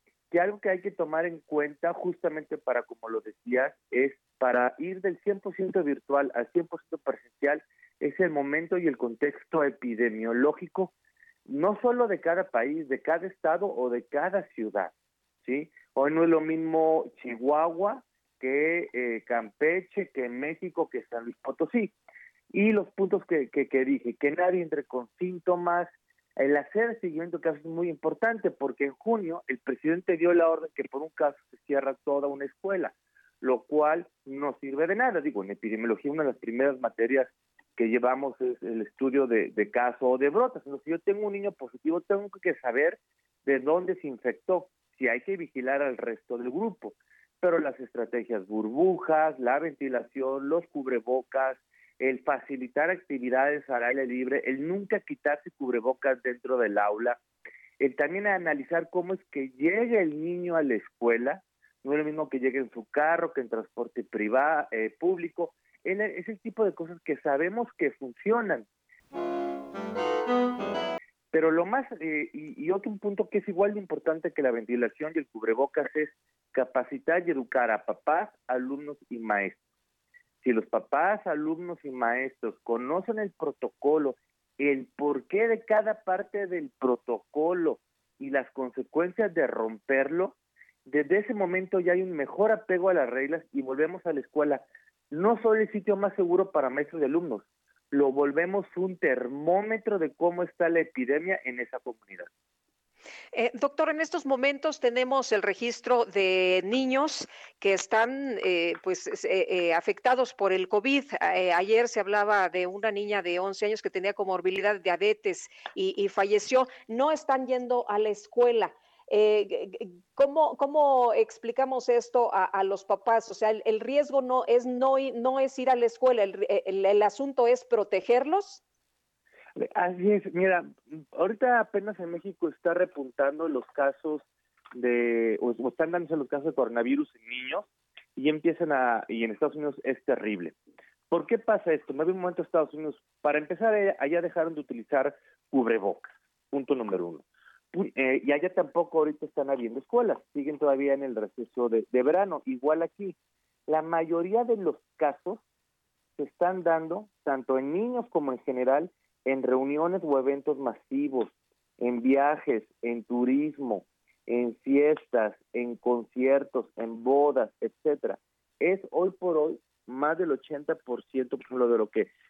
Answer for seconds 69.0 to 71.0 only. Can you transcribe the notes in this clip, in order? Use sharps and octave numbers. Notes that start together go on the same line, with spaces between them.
E3 G#3 C#4 F4
G2 G3 A3
D#4 F4 F#4 A4 B4
G#3 B3
F2 E3 G3 G#3 D4
F#3 B3 E4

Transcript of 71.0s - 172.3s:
Pero lo más, eh, y, otro punto que es igual de importante que la ventilación y el cubrebocas es capacitar y educar a papás, alumnos y maestros. Si los papás, alumnos y maestros conocen el protocolo, el porqué de cada parte del protocolo y las consecuencias de romperlo, desde ese momento ya hay un mejor apego a las reglas y volvemos a la escuela. No solo el sitio más seguro para maestros y alumnos, lo volvemos un termómetro de cómo está la epidemia en esa comunidad. Eh, doctor, en estos momentos tenemos el registro de niños que están eh, pues eh, afectados por el COVID. ayer se hablaba de una niña de 11 años que tenía comorbilidad de diabetes y falleció. No están yendo a la escuela. Eh, ¿cómo, ¿Cómo explicamos esto a, los papás? O sea, el, riesgo no es, no, no es ir a la escuela, el, asunto es protegerlos. Así es, mira, ahorita apenas en México está repuntando los casos de, o, están dándose los casos de coronavirus en niños y empiezan a, y en Estados Unidos es terrible. ¿Por qué pasa esto? Me un momento Estados Unidos, para empezar, eh, allá dejaron de utilizar cubrebocas, punto número uno. Eh, y allá tampoco ahorita están habiendo escuelas, siguen todavía en el receso de, verano. Igual aquí, la mayoría de los casos se están dando, tanto en niños como en general, en reuniones o eventos masivos, en viajes, en turismo, en fiestas, en conciertos, en bodas, etcétera. Es hoy por hoy más del 80%, por ejemplo, de lo que